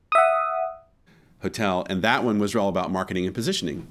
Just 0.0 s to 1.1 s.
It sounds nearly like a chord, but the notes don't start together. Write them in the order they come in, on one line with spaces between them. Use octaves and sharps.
D#6 E5 F#5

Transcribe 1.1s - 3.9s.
Hotel, and that one was all about marketing and positioning.